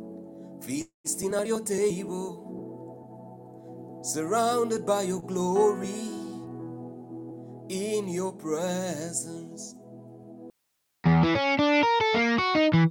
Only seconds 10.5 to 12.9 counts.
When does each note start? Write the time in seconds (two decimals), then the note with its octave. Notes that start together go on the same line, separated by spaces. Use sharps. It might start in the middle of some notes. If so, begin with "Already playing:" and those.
11.06 E2
11.23 E3
11.35 C#4
11.59 D4
11.83 A#4
12.01 A4
12.14 A#3
12.38 F#4
12.55 D#4
12.73 E3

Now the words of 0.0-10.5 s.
feasting at your table, surrounded by your glory, in your presence.